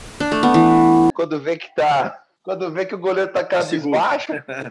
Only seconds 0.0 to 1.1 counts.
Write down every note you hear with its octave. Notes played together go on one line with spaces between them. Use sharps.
D4
A3
B3
E3